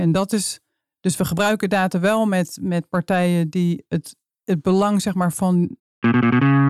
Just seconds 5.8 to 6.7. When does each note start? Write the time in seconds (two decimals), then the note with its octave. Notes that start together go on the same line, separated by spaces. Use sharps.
6.04 A#2
6.14 B2
6.23 A#2
6.32 B2
6.41 C#3